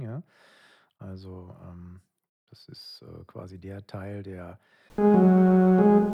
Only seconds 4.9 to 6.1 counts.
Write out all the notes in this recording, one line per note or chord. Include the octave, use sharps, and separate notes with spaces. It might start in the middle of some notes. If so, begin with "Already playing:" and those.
G#3
F#3
G#3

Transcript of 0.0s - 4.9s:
Ja? Also ähm, das ist äh, quasi der Teil, der